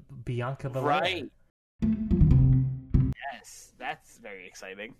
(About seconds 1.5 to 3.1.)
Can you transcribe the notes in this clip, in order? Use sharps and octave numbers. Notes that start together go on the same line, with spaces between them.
A3
F3
D3
C3
C3